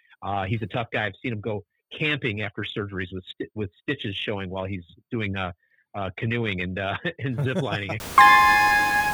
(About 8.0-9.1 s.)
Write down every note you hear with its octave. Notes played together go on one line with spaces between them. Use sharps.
G#5 C6 A6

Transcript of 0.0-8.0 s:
Uh, he's a tough guy. I've seen him go camping after surgeries with sti- with stitches showing while he's doing uh, uh, canoeing and uh, and ziplining.